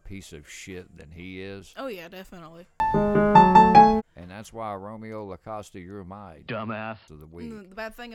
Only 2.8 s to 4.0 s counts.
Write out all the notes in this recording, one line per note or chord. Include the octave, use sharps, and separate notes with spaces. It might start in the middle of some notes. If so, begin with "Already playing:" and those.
Already playing: A5
G#3
G#3
F#3 A5
A3 A5
A3 G#5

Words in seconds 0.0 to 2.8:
piece of shit than he is Oh yeah, definitely.